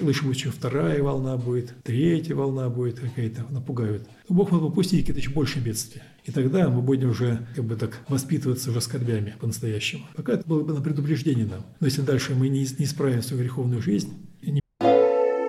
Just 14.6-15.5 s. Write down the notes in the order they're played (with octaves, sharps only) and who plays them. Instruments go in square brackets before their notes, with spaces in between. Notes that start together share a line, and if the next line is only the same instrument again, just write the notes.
[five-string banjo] B3 F5 [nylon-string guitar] C#4 F4 [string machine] A4 [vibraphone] B4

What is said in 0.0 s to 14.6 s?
слышим еще вторая волна будет, третья волна будет какая-то, напугают. Бог мы попустить какие-то еще больше бедствия. И тогда мы будем уже как бы так воспитываться уже скорбями по-настоящему. Пока это было бы на предупреждение нам. Но если дальше мы не, не исправим свою греховную жизнь, не